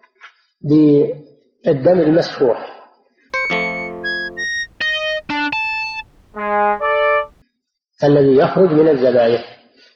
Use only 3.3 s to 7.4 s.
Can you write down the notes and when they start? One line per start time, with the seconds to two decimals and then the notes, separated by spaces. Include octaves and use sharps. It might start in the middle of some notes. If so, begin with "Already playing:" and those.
3.34 C5 C#7
3.50 F2 F3 A3
4.04 G#6
4.37 A#6
4.81 D#5
5.30 D4
5.53 A5
6.37 G#3
6.81 A4 D5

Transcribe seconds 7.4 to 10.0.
الذي يخرج من الذبائح